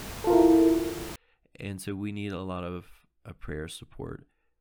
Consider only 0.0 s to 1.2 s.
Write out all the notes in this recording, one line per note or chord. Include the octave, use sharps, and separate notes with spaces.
E4 F4 A4 A#4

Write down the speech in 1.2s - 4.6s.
and so we need a lot of a prayer support.